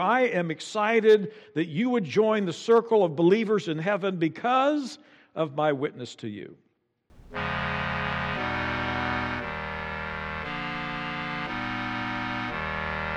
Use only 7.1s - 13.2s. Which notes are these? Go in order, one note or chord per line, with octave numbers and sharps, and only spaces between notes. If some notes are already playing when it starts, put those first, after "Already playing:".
E2 C#3 F3 G#3
E2 B2 G3 B3 D#4
D#2 D#3 G3
D3 F3 A#3 D4
A#2 G3 B3 D#4
D#2 D#3 G3